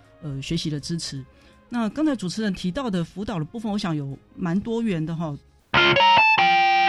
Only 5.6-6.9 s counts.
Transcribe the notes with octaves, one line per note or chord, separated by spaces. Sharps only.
C#2 F4
C#5 A#5
A5
F4 G5